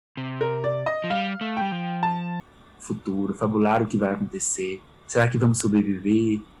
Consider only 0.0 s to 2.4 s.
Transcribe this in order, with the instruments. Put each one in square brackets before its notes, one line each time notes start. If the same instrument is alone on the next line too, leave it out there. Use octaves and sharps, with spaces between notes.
[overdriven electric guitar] C3
[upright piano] A#4
D5
D#5
[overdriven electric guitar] F3
[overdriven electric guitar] G3 [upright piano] F5
[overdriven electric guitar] A3
[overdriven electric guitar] G3 [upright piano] G5
[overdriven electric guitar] F3
[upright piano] A5